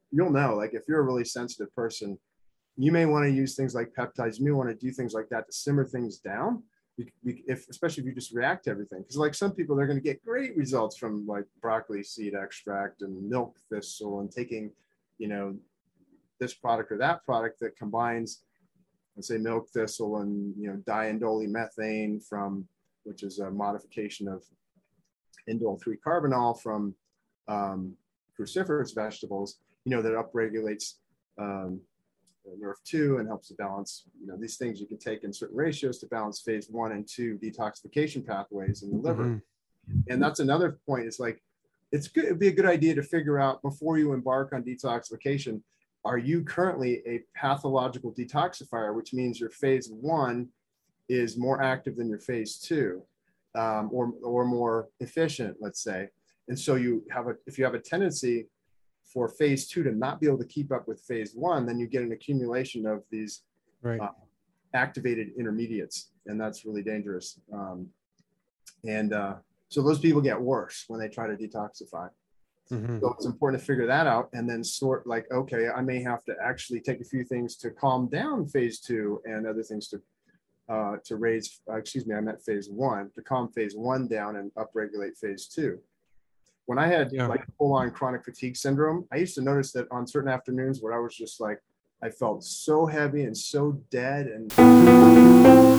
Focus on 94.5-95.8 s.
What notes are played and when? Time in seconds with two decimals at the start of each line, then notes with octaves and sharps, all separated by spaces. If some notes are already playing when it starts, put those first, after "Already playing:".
94.58 A2 B3
94.80 F3
94.87 B3
95.02 A2
95.16 B3
95.23 F3
95.44 A2 C4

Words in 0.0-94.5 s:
you'll know like if you're a really sensitive person, you may want to use things like peptides. You may want to do things like that to simmer things down if especially if you just react to everything because like some people they're going to get great results from like broccoli seed extract and milk thistle and taking you know this product or that product that combines say milk thistle and you know diindolylmethane from which is a modification of indole 3 carbinol from um, cruciferous vegetables you know that upregulates um, NRF2 and helps to balance, you know, these things you can take in certain ratios to balance phase one and two detoxification pathways in the liver. Mm-hmm. And that's another point. It's like, it's good, it'd be a good idea to figure out before you embark on detoxification, are you currently a pathological detoxifier, which means your phase one is more active than your phase two um, or, or more efficient, let's say. and so you have a if you have a tendency for phase two to not be able to keep up with phase one, then you get an accumulation of these right. uh, activated intermediates, and that's really dangerous. Um, and uh, so those people get worse when they try to detoxify. Mm-hmm. So it's important to figure that out and then sort like, okay, I may have to actually take a few things to calm down phase two and other things to uh, to raise, uh, excuse me, I meant phase one, to calm phase one down and upregulate phase two. When I had yeah. like full on chronic fatigue syndrome, I used to notice that on certain afternoons where I was just like, I felt so heavy and so dead. And